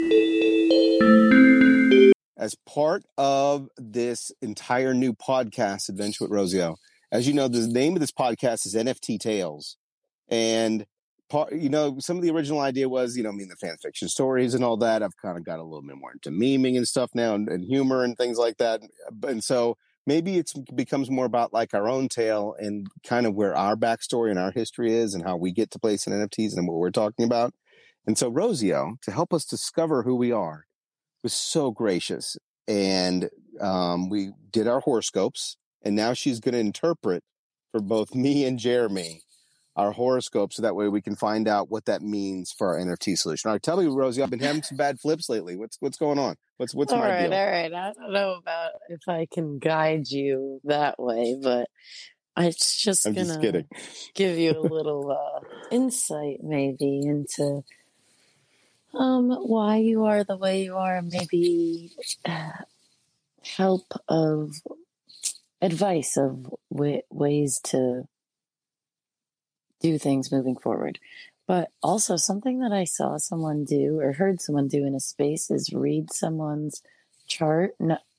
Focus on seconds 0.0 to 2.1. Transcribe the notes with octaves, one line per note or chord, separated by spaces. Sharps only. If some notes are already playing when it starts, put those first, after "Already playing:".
Already playing: E4
A4
A4
C5
A3
C4
C4
G4